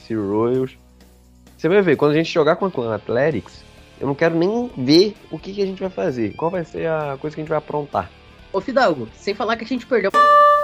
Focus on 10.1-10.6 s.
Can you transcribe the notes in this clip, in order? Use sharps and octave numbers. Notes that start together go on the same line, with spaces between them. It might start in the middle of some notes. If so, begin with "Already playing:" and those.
D5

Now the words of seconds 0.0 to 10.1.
City Royals. Você vai ver, quando a gente jogar contra o Athletics, eu não quero nem ver o que, que a gente vai fazer. Qual vai ser a coisa que a gente vai aprontar. Ô Fidalgo, sem falar que a gente perdeu